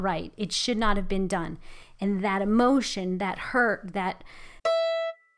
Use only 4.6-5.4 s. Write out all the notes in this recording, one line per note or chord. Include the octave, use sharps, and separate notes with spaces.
E5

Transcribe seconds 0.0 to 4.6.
right. It should not have been done. And that emotion that hurt that